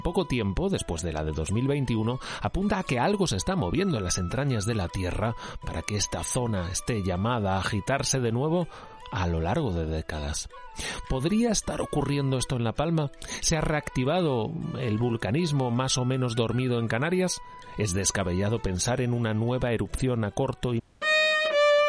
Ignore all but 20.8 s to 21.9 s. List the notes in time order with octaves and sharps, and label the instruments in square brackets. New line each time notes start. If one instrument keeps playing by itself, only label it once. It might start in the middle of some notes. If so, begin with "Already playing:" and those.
[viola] D#5
D5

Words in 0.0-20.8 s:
poco tiempo, después de la de 2021, apunta a que algo se está moviendo en las entrañas de la Tierra para que esta zona esté llamada a agitarse de nuevo a lo largo de décadas. ¿Podría estar ocurriendo esto en La Palma? ¿Se ha reactivado el vulcanismo más o menos dormido en Canarias? ¿Es descabellado pensar en una nueva erupción a corto y